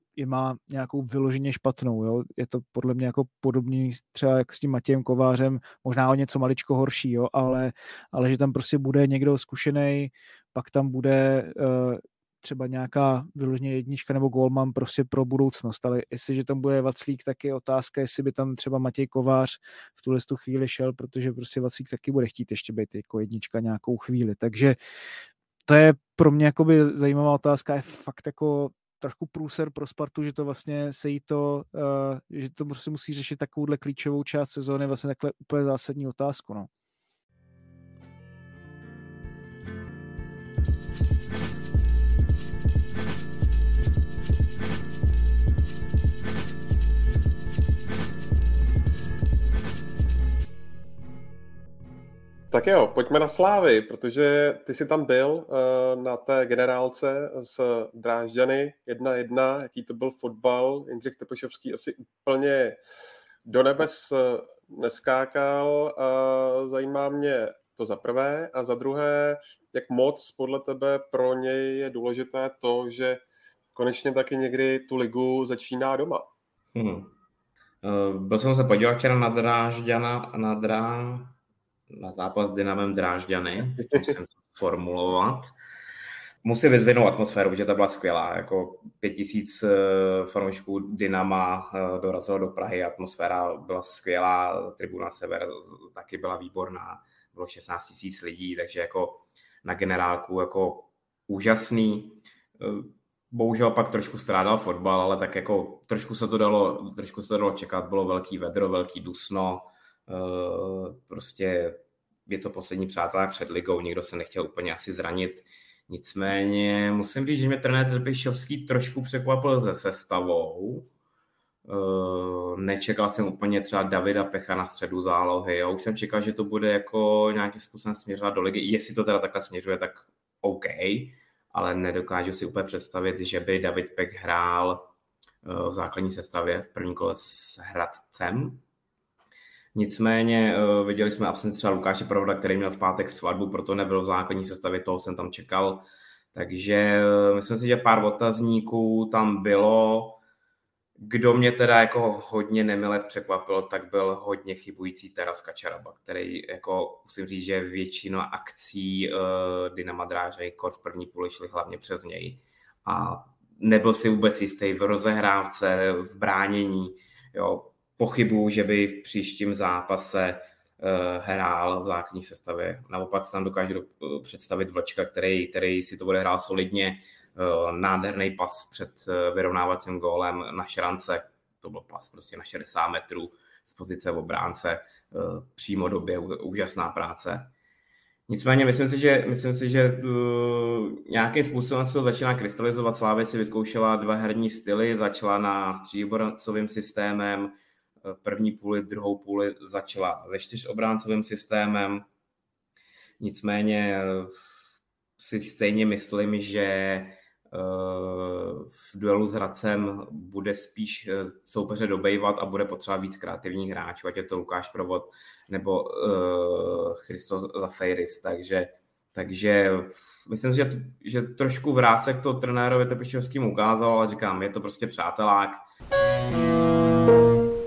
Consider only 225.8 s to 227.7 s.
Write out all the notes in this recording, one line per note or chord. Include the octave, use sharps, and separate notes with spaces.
B2 C#5 F#5
A#2 E3 A#3
A#4